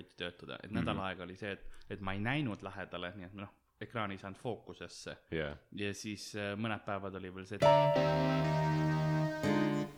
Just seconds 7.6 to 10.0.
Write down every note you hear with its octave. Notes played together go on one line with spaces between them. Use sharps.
D3 D5 E5 A#5
D#3 C4 G4
D#4
D3 G#3 F4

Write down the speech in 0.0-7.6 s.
eriti töötada, et nädal aega oli see, et, et ma ei näinud lähedale, nii et noh, ekraan ei saanud fookusesse jaa. ja siis äh, mõned päevad oli veel see,